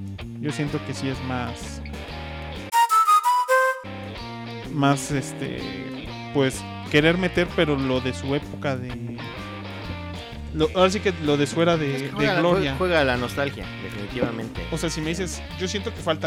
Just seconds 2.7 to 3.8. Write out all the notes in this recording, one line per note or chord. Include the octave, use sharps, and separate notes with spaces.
A#5
E6
D#6
B5
C5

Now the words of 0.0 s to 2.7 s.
Yo siento que sí es más.